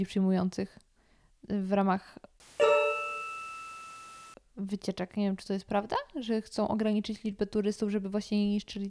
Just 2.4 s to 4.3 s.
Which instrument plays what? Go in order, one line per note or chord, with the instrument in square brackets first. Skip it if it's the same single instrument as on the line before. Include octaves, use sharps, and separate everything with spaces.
[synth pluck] A4 A#4 D5 [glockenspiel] E6 E7 F7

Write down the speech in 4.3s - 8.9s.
wycieczek. Nie wiem, czy to jest prawda, że chcą ograniczyć liczbę turystów, żeby właśnie nie niszczyli